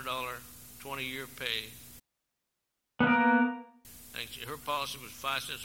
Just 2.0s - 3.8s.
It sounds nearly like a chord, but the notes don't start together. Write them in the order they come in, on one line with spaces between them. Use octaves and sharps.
B3 A#3 A#4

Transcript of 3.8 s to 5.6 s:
And her policy was five cents